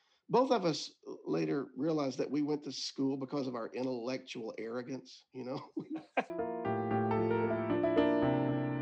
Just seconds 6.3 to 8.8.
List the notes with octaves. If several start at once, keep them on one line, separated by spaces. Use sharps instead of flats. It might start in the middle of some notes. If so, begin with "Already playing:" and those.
Already playing: F3 E4
A#3 F4
A2 G4
A2 G4
A4
F3
A#4
A#3
E4
F3 D4
E4
A#3 D4
C3
C3